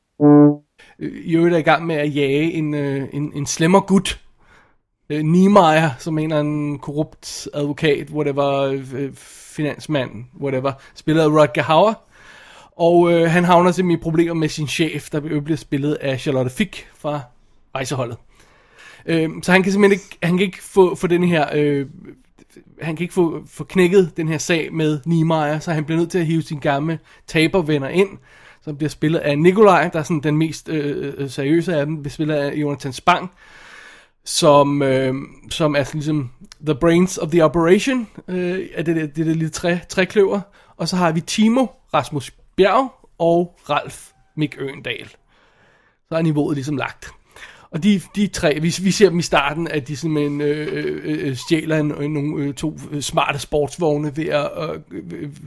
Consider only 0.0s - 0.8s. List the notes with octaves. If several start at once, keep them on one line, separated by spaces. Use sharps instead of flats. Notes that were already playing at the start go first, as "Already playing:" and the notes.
D3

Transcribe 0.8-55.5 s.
øh, i øvrigt er i gang med at jage en, øh, en, en slemmer gut, øh, Niemeyer, som en eller anden korrupt advokat, whatever, øh, finansmand, whatever, spillet af Rutger Hauer. Og øh, han havner simpelthen i problemer med sin chef, der bliver spillet af Charlotte Fick fra rejseholdet. Øh, så han kan simpelthen ikke, han kan ikke få, få den her, øh, han kan ikke få, få knækket den her sag med Niemeyer, så han bliver nødt til at hive sine gamle tabervenner ind, som bliver spillet af Nikolaj, der er sådan den mest øh, øh seriøse af dem, bliver spillet af Jonathan Spang, som, øh, som er sådan ligesom the brains of the operation, øh, af det, der- det, der lille træ, trækløver. Og så har vi Timo, Rasmus Bjerg og Ralf Mik Øendal. Så er niveauet ligesom lagt. Og de, de tre, vi, vi ser dem i starten, at de simpelthen øh, øh, øh, stjæler en, nogle øh, to øh, smarte sportsvogne ved at øh, øh,